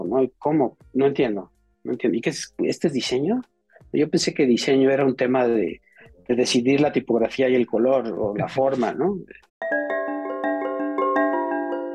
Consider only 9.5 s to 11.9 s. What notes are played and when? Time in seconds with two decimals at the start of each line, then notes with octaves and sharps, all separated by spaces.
9.62 E5
9.71 D4 D5
9.90 G4 C5 E5
10.08 D4
10.25 G4 C5
10.44 D4 E5
10.61 G4 C5
10.80 D4
10.98 G4 C5
11.16 D4 E5
11.33 F4 C5
11.51 D4
11.69 F4 C5